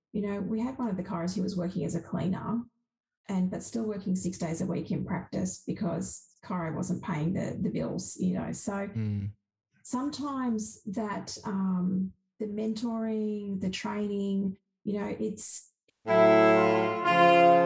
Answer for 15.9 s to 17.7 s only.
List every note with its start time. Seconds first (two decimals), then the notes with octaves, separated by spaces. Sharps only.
16.07 A2 F#3 E4
16.56 F4
17.05 C#3 F3 F4